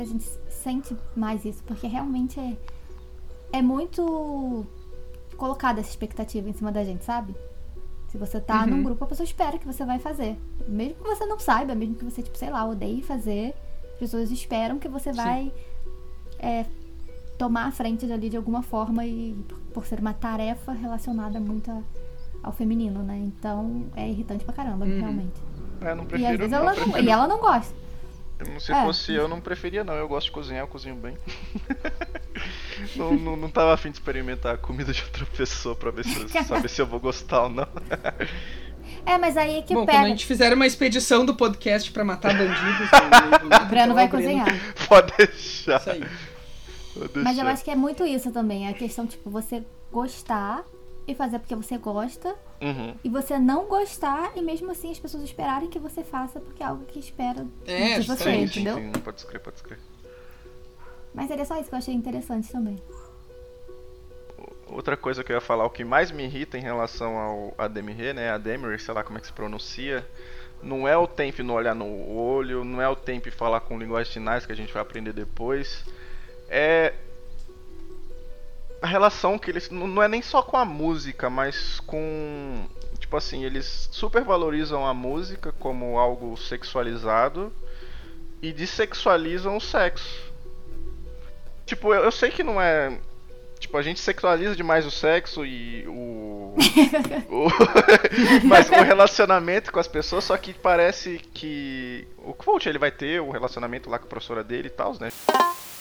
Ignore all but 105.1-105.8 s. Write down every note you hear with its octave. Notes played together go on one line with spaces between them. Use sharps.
D#4
C4
F4